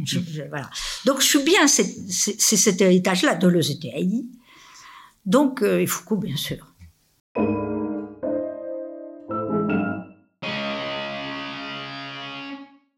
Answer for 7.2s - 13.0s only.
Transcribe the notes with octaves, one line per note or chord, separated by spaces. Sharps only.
D2 G#2 A#3 D5 B5 D#7
D4 E4 C5 D#5
A2 C5 E6
A2 C#3 E3 G#3
G#1 G2 F#3 F6 E7
C#4 D#5